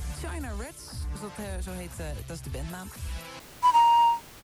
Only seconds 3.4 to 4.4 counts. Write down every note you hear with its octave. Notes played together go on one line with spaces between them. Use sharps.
B5
A#5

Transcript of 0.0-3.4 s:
China Reds, dat, eh, zo heet, eh, dat is de bandnaam.